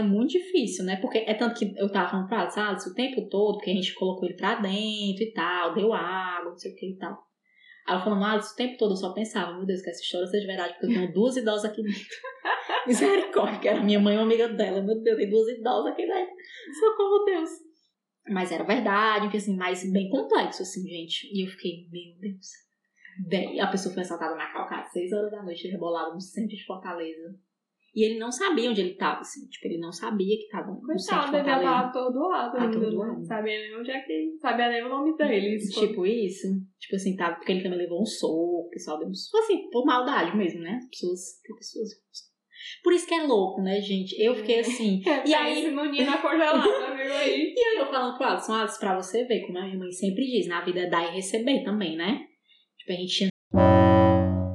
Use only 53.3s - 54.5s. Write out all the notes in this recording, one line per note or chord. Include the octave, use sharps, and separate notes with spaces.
F#2 A2 D5 D#5